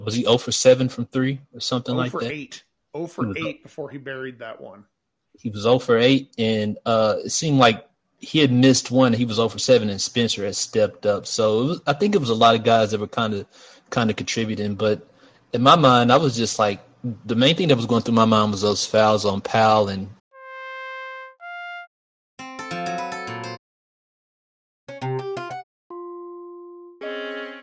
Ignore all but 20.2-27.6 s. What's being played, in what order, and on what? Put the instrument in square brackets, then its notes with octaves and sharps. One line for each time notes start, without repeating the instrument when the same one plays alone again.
[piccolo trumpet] C5
F5
[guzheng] C4
A4
F3
F#3
B4
A4
A#2
C5
[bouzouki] C#4
C3
G4
F4
F#5
[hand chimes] F4 C6
[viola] C4 C#4 [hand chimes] G#4 D#5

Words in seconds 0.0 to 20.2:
was he 0 for seven from three or something 0 like for that? Eight. 0 for eight before he buried that one. He was 0 for eight, and uh, it seemed like he had missed one. He was 0 for seven, and Spencer had stepped up. So was, I think it was a lot of guys that were kind of kind of contributing. But in my mind, I was just like the main thing that was going through my mind was those fouls on Powell and